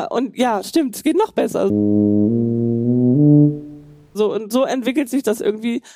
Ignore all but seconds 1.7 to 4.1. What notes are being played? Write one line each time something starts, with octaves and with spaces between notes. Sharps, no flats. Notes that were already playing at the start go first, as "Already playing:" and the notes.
Already playing: G#2
A#2
B2
D3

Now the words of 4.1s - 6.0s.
So, und so entwickelt sich das irgendwie